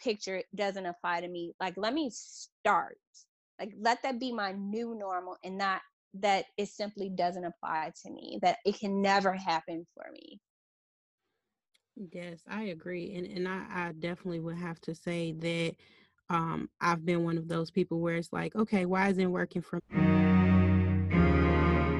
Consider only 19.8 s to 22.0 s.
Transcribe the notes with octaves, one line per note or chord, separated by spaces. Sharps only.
F#2 D#3 F#3
D#2 C#3 F3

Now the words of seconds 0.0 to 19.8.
picture doesn't apply to me like let me start like let that be my new normal and not that it simply doesn't apply to me that it can never happen for me yes i agree and and i, I definitely would have to say that um, I've been one of those people where it's like, okay, why isn't it working for